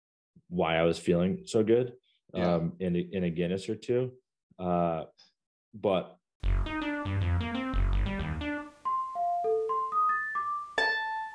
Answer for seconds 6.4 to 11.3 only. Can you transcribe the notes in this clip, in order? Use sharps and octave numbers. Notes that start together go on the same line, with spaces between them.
F#1
D#4
D4
G2
F2
A#3
C4
F#1
G1
G3
D#2
D4
C6
F5
A4
C6
D#6
A6
D6
A5